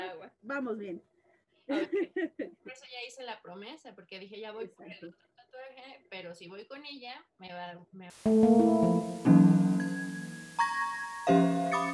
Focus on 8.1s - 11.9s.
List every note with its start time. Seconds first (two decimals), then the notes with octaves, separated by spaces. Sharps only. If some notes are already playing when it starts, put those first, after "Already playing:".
8.26 A3
8.43 A#3
8.59 E4
8.83 F3
9.25 E3 F#3 A#3 C#4 D#4
9.80 G#6
10.59 A#5 C#6 G#6 A#6
11.27 F3 C#4 G4 C5 E5 F5
11.72 B5 D6 D#6 A6 C#7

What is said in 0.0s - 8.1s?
agua. Vamos bien. Por eso ya hice la promesa, porque dije, ya voy por el tatuaje, pero si voy con ella, me va, me